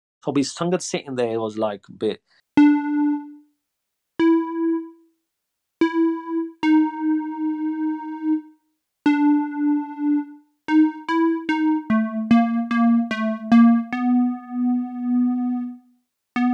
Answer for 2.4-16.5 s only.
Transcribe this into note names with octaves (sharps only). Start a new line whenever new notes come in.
D4
E4
E4
D#4
D4
D#4
E4
D#4
A3
A#3
A#3
A3
A#3
B3
B3